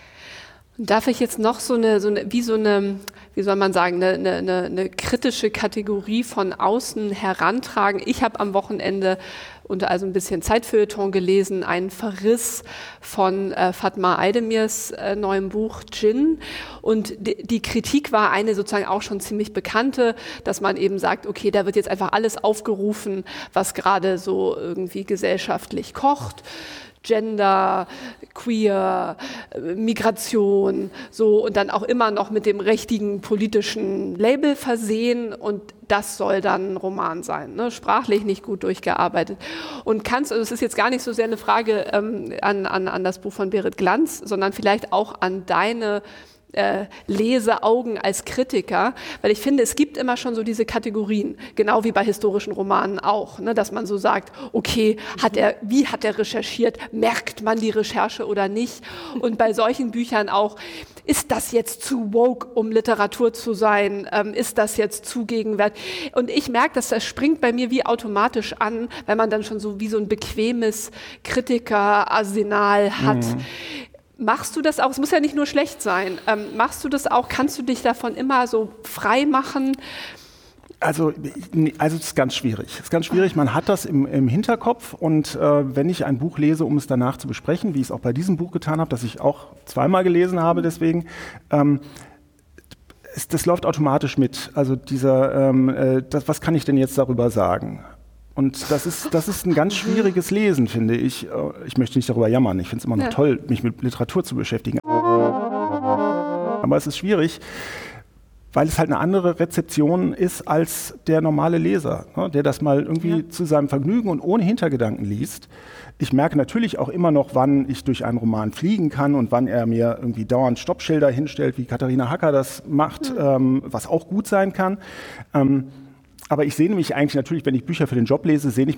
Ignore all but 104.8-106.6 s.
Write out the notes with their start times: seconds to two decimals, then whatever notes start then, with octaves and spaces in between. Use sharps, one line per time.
104.86 A#2 D#4
105.01 A#2 F4
105.17 G#3 D4
105.28 C4
105.33 G#3 A#3
105.48 G#3 C4
105.59 D#4
105.63 G#2 D4
105.78 G#2 C4
105.88 D#4
105.94 G#3 D4
106.10 F3
106.25 F3
106.41 G#3 A#3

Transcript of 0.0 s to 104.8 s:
Darf ich jetzt noch so eine, so eine wie so eine, wie soll man sagen, eine, eine, eine kritische Kategorie von außen herantragen? Ich habe am Wochenende unter also ein bisschen Zeitfeuilleton gelesen, einen Verriss von äh, Fatma Eidemirs äh, neuem Buch Gin. Und die, die Kritik war eine sozusagen auch schon ziemlich bekannte, dass man eben sagt, okay, da wird jetzt einfach alles aufgerufen, was gerade so irgendwie gesellschaftlich kocht. Gender, Queer, Migration, so und dann auch immer noch mit dem richtigen politischen Label versehen und das soll dann ein Roman sein, ne? sprachlich nicht gut durchgearbeitet. Und kannst, also es ist jetzt gar nicht so sehr eine Frage ähm, an, an, an das Buch von Berit Glanz, sondern vielleicht auch an deine äh, Leseaugen als Kritiker, weil ich finde, es gibt immer schon so diese Kategorien, genau wie bei historischen Romanen auch, ne, dass man so sagt, okay, hat er, wie hat er recherchiert, merkt man die Recherche oder nicht? Und bei solchen Büchern auch, ist das jetzt zu woke, um Literatur zu sein? Ähm, ist das jetzt zu gegenwärtig? Und ich merke, dass das springt bei mir wie automatisch an, wenn man dann schon so wie so ein bequemes Kritikerarsenal hat. Mhm. Machst du das auch? Es muss ja nicht nur schlecht sein. Ähm, machst du das auch? Kannst du dich davon immer so frei machen? Also, also es ist ganz schwierig. Es ist ganz schwierig. Man hat das im, im Hinterkopf und äh, wenn ich ein Buch lese, um es danach zu besprechen, wie ich es auch bei diesem Buch getan habe, das ich auch zweimal gelesen habe, deswegen. Ähm, das läuft automatisch mit. Also dieser, ähm, äh, das, was kann ich denn jetzt darüber sagen? Und das ist, das ist ein ganz schwieriges Lesen, finde ich. Äh, ich möchte nicht darüber jammern. Ich finde es immer noch ja. toll, mich mit Literatur zu beschäftigen.